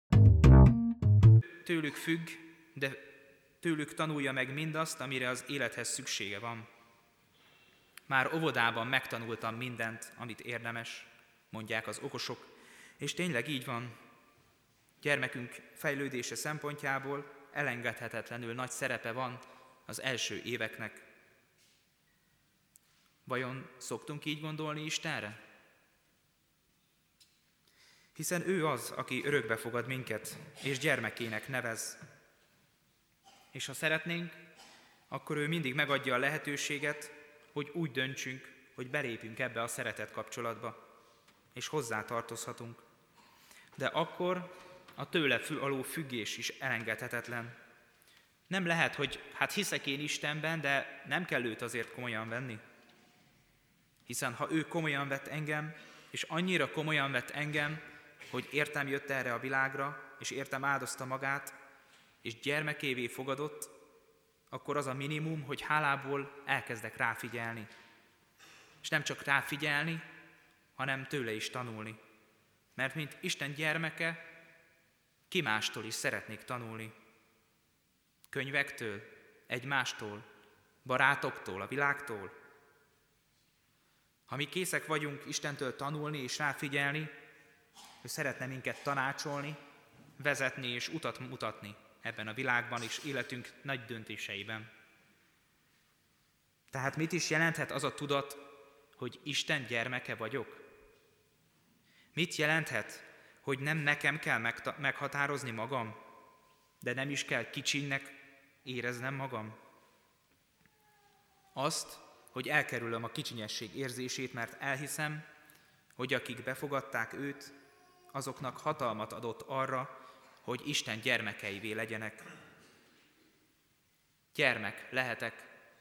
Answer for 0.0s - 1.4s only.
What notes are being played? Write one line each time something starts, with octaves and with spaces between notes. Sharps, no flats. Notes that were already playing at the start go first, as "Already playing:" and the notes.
G#1
D#2
C2
A#3
G#2
A2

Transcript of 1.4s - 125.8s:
tőlük függ, de tőlük tanulja meg mindazt, amire az élethez szüksége van. Már óvodában megtanultam mindent, amit érdemes, mondják az okosok, és tényleg így van. Gyermekünk fejlődése szempontjából elengedhetetlenül nagy szerepe van az első éveknek. Vajon szoktunk így gondolni Istenre? Hiszen ő az, aki örökbe fogad minket, és gyermekének nevez. És ha szeretnénk, akkor ő mindig megadja a lehetőséget, hogy úgy döntsünk, hogy belépünk ebbe a szeretet kapcsolatba, és hozzá tartozhatunk. De akkor a tőle aló függés is elengedhetetlen. Nem lehet, hogy hát hiszek én Istenben, de nem kell őt azért komolyan venni. Hiszen ha ő komolyan vett engem, és annyira komolyan vett engem, hogy értem jött erre a világra, és értem áldozta magát, és gyermekévé fogadott, akkor az a minimum, hogy hálából elkezdek ráfigyelni. És nem csak ráfigyelni, hanem tőle is tanulni. Mert mint Isten gyermeke, ki mástól is szeretnék tanulni. Könyvektől, egymástól, barátoktól, a világtól. Ha mi készek vagyunk Istentől tanulni és ráfigyelni, ő szeretne minket tanácsolni, vezetni és utat mutatni ebben a világban és életünk nagy döntéseiben. Tehát mit is jelenthet az a tudat, hogy Isten gyermeke vagyok? Mit jelenthet, hogy nem nekem kell meghatározni magam, de nem is kell kicsinnek éreznem magam? Azt, hogy elkerülöm a kicsinyesség érzését, mert elhiszem, hogy akik befogadták őt, azoknak hatalmat adott arra, hogy Isten gyermekeivé legyenek. Gyermek lehetek,